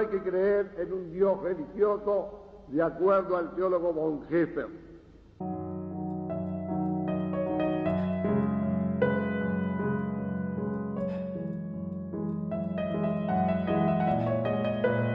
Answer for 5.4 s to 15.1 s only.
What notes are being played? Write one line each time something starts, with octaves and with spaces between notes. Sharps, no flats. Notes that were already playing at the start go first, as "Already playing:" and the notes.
Already playing: F#2 D#3 F#3 D#5
F#2
D#3 F#3
F#2 E5
D#3 F#3
F#2 D#5
C#5
D#3 F#3
D#5
F#2 E5
C#3 G#3
F#2
C#3 G#3 B4
F#2
C#3 G#3
F#2
C#3 G#3
F#2 C#5
E3 G#3
F#2
E3 G#3
F#2 E5
D#5
E3 G#3
E5
F#2 F#5
E5
E3 G#3 D#5
E5
F#5
A#2 E5
C#5
G#3 D#5
D#5
A#2 B4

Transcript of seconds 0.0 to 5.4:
hay que creer en un Dios religioso, de acuerdo al teólogo Bonhoeffer.